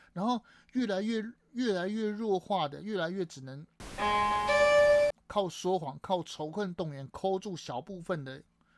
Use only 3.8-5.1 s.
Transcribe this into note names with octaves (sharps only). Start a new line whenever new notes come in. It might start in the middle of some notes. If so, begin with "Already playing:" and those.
G#3
D5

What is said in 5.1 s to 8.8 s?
靠说谎、靠仇恨动员，抠住小部分的